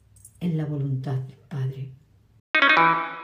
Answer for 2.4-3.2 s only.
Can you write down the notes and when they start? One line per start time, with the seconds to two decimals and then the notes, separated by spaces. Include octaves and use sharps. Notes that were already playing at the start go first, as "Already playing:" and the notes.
2.55 D#4
2.62 C#4
2.69 D#4
2.77 E3